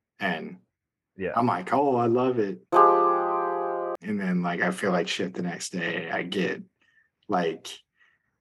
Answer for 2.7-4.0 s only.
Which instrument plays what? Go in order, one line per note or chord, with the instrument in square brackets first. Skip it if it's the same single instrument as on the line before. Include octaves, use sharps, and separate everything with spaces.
[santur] F3 G#3 G4